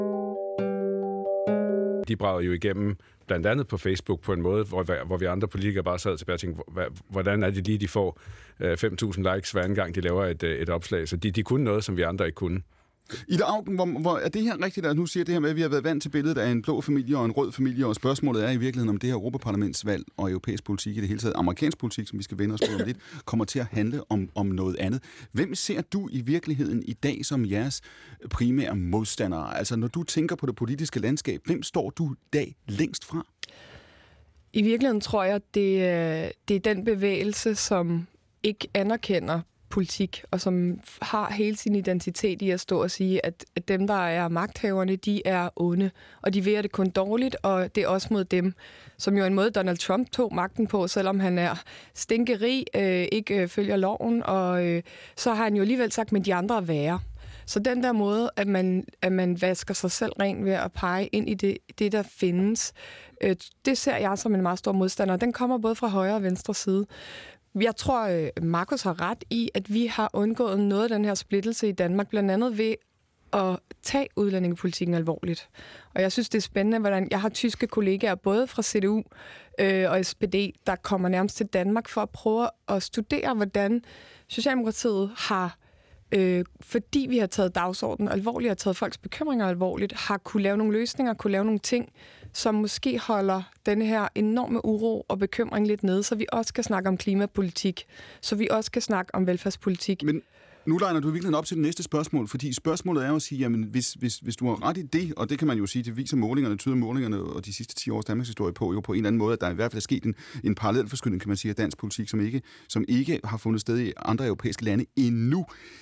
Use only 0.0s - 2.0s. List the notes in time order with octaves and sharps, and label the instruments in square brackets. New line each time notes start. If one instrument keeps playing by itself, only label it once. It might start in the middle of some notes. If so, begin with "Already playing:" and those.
Already playing: [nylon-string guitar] G#3 [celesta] G4 B4
[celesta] G5
D5
[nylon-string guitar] G3 [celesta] B4
[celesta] G4
G5
D5
[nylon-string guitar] G#3 [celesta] C5
[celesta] G4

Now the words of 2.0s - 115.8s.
de bragede jo igennem blandt andet på Facebook på en måde, hvor, hvor vi andre politikere bare sad tilbage og tænkte, hvordan er det lige, de får øh, 5.000 likes hver gang, de laver et, øh, et opslag. Så de, de kunne noget, som vi andre ikke kunne. Ida Augen, hvor, hvor, er det her rigtigt, at nu siger det her med, at vi har været vant til billedet af en blå familie og en rød familie, og spørgsmålet er i virkeligheden, om det her Europaparlamentsvalg og europæisk politik i det hele taget, amerikansk politik, som vi skal vende os på om lidt, kommer til at handle om, om noget andet. Hvem ser du i virkeligheden i dag som jeres primære modstandere? Altså, når du tænker på det politiske landskab, hvem står du i dag længst fra? I virkeligheden tror jeg, det, øh, det er den bevægelse, som ikke anerkender politik, og som har hele sin identitet i at stå og sige, at, at dem, der er magthaverne, de er onde, og de vil det kun dårligt, og det er også mod dem, som jo en måde Donald Trump tog magten på, selvom han er stinkeri, øh, ikke øh, følger loven, og øh, så har han jo alligevel sagt, men de andre er værre. Så den der måde, at man, at man vasker sig selv ren ved at pege ind i det, det der findes, øh, det ser jeg som en meget stor modstander. Den kommer både fra højre og venstre side. Jeg tror, øh, Markus har ret i, at vi har undgået noget af den her splittelse i Danmark, blandt andet ved at tage udlændingepolitikken alvorligt. Og jeg synes, det er spændende, hvordan jeg har tyske kollegaer, både fra CDU øh, og SPD, der kommer nærmest til Danmark for at prøve at studere, hvordan Socialdemokratiet har øh, fordi vi har taget dagsordenen alvorligt og taget folks bekymringer alvorligt, har kunne lave nogle løsninger, kunne lave nogle ting, som måske holder den her enorme uro og bekymring lidt nede, så vi også kan snakke om klimapolitik, så vi også kan snakke om velfærdspolitik. Men nu legner du virkelig op til det næste spørgsmål, fordi spørgsmålet er jo at sige, jamen hvis, hvis, hvis du har ret i det, og det kan man jo sige, det viser målingerne, tyder målingerne og de sidste 10 års Danmarks historie på, jo på en eller anden måde, at der i hvert fald er sket en, en parallel forskydning, kan man sige, af dansk politik, som ikke, som ikke har fundet sted i andre europæiske lande endnu.